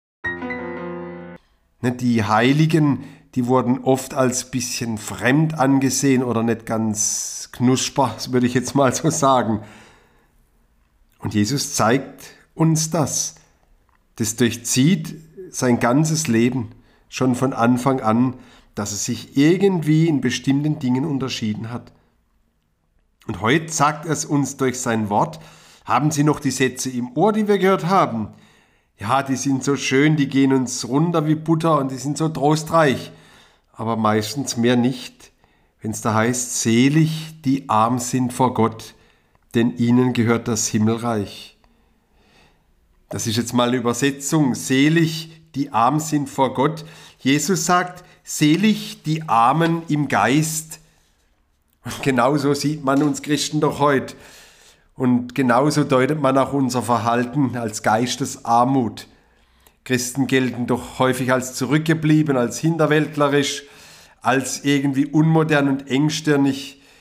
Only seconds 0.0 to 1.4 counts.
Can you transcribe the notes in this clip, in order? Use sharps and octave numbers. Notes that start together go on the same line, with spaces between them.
F2 A#6
B3
B6
F3
F3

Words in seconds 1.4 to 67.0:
Ne, die Heiligen, die wurden oft als bisschen fremd angesehen oder nicht ganz knusper, würde ich jetzt mal so sagen. Und Jesus zeigt uns das. Das durchzieht sein ganzes Leben schon von Anfang an, dass es sich irgendwie in bestimmten Dingen unterschieden hat. Und heute sagt es uns durch sein Wort, haben Sie noch die Sätze im Ohr, die wir gehört haben? Ja, die sind so schön, die gehen uns runter wie Butter und die sind so trostreich. aber meistens mehr nicht, wenn es da heißt, selig die arm sind vor Gott, denn ihnen gehört das Himmelreich. Das ist jetzt mal eine Übersetzung, selig die arm sind vor Gott. Jesus sagt, selig die Armen im Geist. Und genauso sieht man uns Christen doch heute. Und genauso deutet man auch unser Verhalten als Geistesarmut. Christen gelten doch häufig als zurückgeblieben, als hinterwäldlerisch, als irgendwie unmodern und engstirnig,